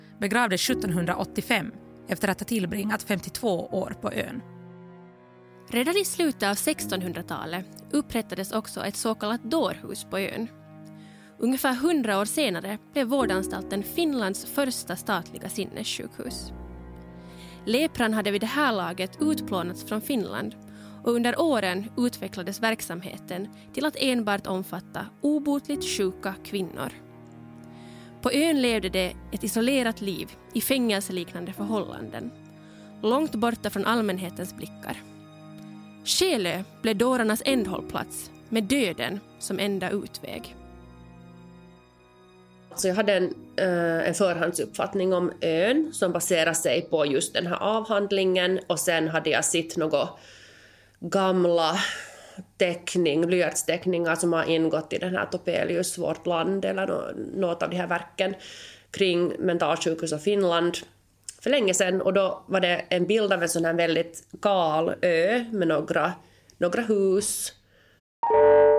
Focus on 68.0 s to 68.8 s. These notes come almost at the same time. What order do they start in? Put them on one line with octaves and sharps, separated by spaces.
A#5 G#5 A4 D5